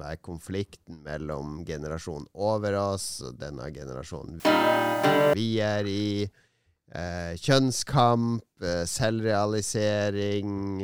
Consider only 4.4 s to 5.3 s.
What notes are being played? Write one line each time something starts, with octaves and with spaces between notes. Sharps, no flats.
A#2 G3 D#4
D3 G3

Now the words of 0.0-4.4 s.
hva er konflikten mellom generasjonen over oss og denne generasjonen